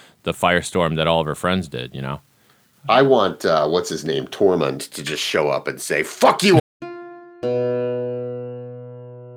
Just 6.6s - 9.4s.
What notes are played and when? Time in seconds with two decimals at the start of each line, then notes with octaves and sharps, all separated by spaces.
6.82 F4
7.43 B2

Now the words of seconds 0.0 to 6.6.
the firestorm that all of her friends did. You know. I want uh, what's his name, Tormund, to just show up and say "fuck you